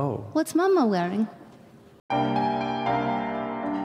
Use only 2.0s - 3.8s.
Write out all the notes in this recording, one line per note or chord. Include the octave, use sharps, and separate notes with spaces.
C2 C3 G3 A#3 D4 G5
G#5
G5
C2 C3 G3 A#3 D4 F5
G3 D4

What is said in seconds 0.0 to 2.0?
oh. What's Mama wearing?